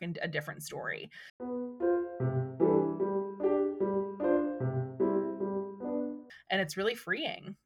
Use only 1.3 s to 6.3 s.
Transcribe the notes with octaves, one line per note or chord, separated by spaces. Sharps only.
B3
F4 C5
C3
E3 G3 D4 A4
G3
D4 G4
G3
D4 F4 C5
C3
G3 C4 E4
G3
B3 D4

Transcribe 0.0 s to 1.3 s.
and a different story